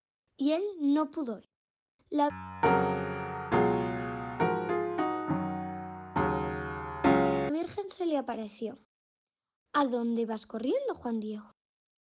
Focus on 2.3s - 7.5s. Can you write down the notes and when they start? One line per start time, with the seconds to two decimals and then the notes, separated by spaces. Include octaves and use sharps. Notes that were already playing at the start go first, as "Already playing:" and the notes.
Already playing: F#2
2.63 F2 C#3 F#3 F#4 A#4
3.52 C#2 B2 F#3 F4 G#4
4.39 G#2 F3 F#4 A#4
4.69 F4 G#4
4.98 D#4 F#4
5.28 F#2 D#3 F#3
6.16 D#2 C#3 F#3
7.04 C#2 C#3 F#3 C#4 F4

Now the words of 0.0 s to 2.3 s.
y él no pudo ir. La